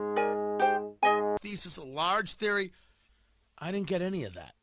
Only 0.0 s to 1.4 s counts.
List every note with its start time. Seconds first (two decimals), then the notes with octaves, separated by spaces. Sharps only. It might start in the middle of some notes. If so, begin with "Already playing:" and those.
Already playing: G#2 G#3
0.16 A#4 D5 G#5
0.60 G4 C5 G5
1.03 G#2 G#3 G#4 D#5 G#5